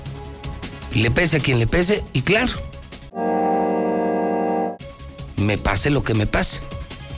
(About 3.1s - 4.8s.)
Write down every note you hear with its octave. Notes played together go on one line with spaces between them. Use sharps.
G#2 F#3 G3 A#3 G4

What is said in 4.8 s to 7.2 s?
me pase lo que me pase.